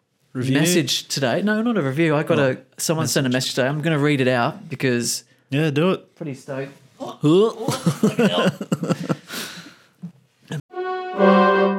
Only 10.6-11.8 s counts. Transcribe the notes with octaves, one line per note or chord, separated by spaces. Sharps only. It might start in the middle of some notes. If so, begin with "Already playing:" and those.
F#4
G3 F#4 C5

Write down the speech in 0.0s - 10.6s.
Review? message today. No, not a review. I got a, What? someone sent a message today. I'm going to read it out because Yeah, do it. pretty stoked. Let